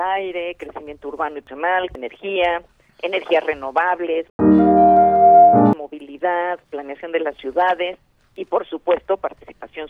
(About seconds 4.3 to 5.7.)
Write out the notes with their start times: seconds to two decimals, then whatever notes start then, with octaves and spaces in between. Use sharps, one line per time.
4.39 D#2 D#3 G3 D#5
4.58 F5
4.77 G5
4.96 F5
5.15 F5
5.34 F5
5.53 A#2 G#3 D4 D#5